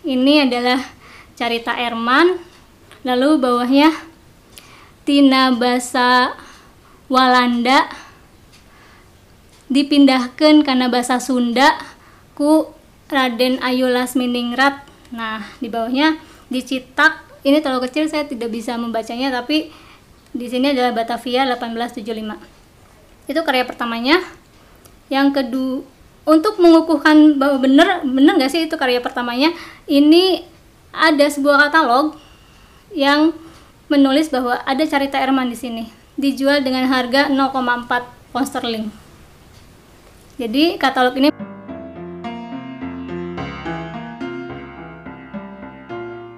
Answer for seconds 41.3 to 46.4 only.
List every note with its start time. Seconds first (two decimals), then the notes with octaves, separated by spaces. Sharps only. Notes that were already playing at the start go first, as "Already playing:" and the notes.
Already playing: G#1
41.39 G3
41.68 F2 E4
41.96 F3
42.24 A#3
42.52 C3
42.81 F2
43.08 F3
43.37 C#2
43.65 E3
43.94 A#3
44.21 C3 F4
44.49 C#2
44.77 E3
45.06 C2
45.34 G3
45.62 C2
45.89 A#2 F4